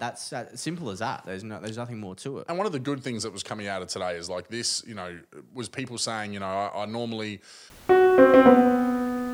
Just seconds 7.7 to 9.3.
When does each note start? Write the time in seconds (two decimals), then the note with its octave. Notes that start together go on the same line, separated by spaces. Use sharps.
7.89 F#4
8.18 C4
8.34 C4
8.46 B3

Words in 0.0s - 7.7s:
that's that, simple as that. There's no there's nothing more to it. And one of the good things that was coming out of today is like this, you know, was people saying, you know, I, I normally